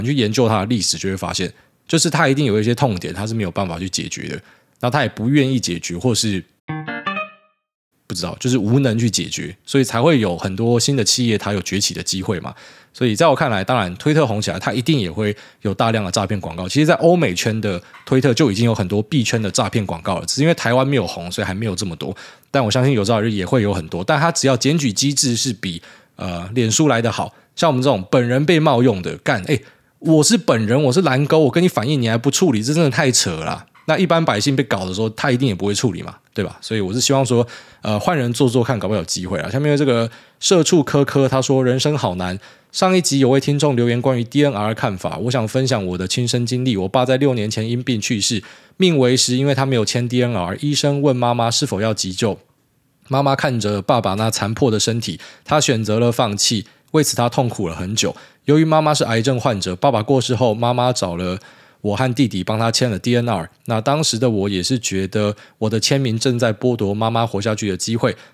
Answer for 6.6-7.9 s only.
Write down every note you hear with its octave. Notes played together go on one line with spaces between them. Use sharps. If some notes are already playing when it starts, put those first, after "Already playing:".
D#3
A#3 D4
G3 D5
D#5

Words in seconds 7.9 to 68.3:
不知道，就是无能去解决，所以才会有很多新的企业它有崛起的机会嘛。所以在我看来，当然推特红起来，它一定也会有大量的诈骗广告。其实，在欧美圈的推特就已经有很多币圈的诈骗广告了，只是因为台湾没有红，所以还没有这么多。但我相信有朝一日也会有很多。但它只要检举机制是比呃脸书来得好，像我们这种本人被冒用的干，哎，我是本人，我是蓝勾，我跟你反映，你还不处理，这真的太扯了。那一般百姓被搞的时候，他一定也不会处理嘛，对吧？所以我是希望说，呃，换人做做看，搞不好有机会啊。下面这个社畜科科他说：“人生好难。” 上一集有位听众留言关于 DNR 看法，我想分享我的亲身经历。我爸在六年前因病去世，命为时，因为他没有签 DNR，医生问妈妈是否要急救，妈妈看着爸爸那残破的身体，他选择了放弃。为此，他痛苦了很久。由于妈妈是癌症患者，爸爸过世后，妈妈找了。我和弟弟帮他签了 DNR，那当时的我也是觉得我的签名正在剥夺妈妈活下去的机会。